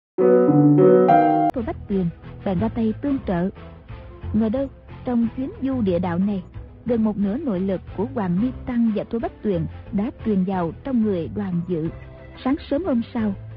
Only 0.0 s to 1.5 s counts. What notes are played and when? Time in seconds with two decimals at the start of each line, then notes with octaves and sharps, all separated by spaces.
0.18 F#3 B3
0.48 D3
0.78 F#3 B3
1.08 D#3 F5 G5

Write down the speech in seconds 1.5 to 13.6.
thôi bách tuyền bèn ra tay tương trợ. Ngờ đâu, trong chuyến du địa đạo này, gần một nửa nội lực của hoàng mi tăng và thôi bách tuyền đã truyền vào trong người đoàn dự. Sáng sớm hôm sau,